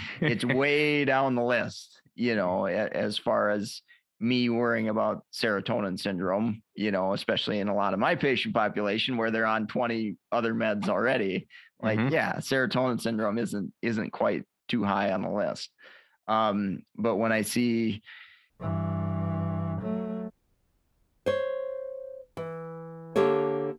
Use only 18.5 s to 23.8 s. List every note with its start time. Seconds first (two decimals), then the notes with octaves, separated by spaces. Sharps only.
18.60 G2 E3
19.81 F#3 A3
21.26 C5 C#5
22.37 E3
23.16 D3 A#3 G4 A4 C#5